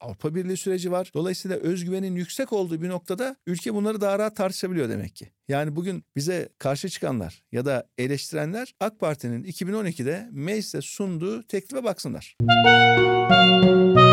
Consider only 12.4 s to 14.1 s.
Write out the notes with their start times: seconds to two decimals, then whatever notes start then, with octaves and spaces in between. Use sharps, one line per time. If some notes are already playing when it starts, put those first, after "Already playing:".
Already playing: A#2
12.48 F5
12.64 A#4 F#5
12.97 F#4
13.30 F#3 F5
13.63 F#3
13.95 B2 D#5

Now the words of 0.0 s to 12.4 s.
Avrupa Birliği süreci var. Dolayısıyla özgüvenin yüksek olduğu bir noktada ülke bunları daha rahat tartışabiliyor demek ki. Yani bugün bize karşı çıkanlar ya da eleştirenler AK Parti'nin 2012'de meclise sunduğu teklife baksınlar.